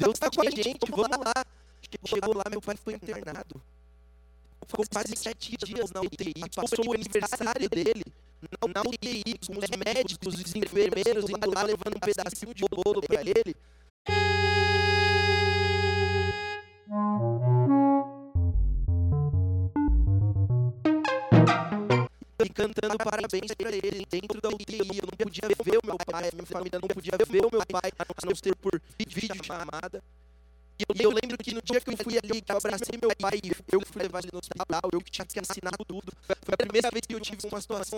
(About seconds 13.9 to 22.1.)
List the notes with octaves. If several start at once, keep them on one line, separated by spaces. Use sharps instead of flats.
F#2 G4 G#4
G#3
A#2
B2
C#4
F2
G1
F1
F2
D3
F#2
D4
A1
G2
G#2
G2
B2
D#4
C5 G#5
A#2 D#3 E3 F#3 D#4
E5 F5 G5 A#5 D6 D#6
G#3
B2 A#4 C6 D7